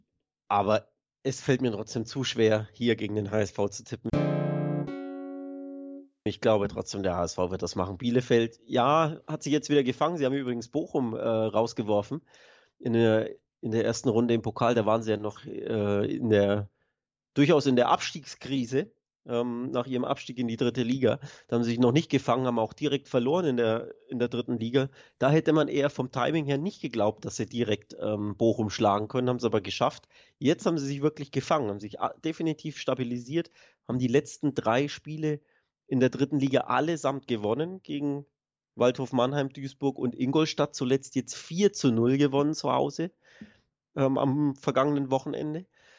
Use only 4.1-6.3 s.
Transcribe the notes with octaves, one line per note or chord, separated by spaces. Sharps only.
D3 F3 G#3 C4 D4 D#4
C#4 F#4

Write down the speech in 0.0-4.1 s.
Aber es fällt mir trotzdem zu schwer, hier gegen den HSV zu tippen.